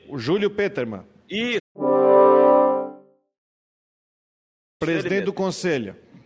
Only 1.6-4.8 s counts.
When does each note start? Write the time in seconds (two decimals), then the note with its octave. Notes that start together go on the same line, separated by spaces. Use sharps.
1.78 D3 G3 C4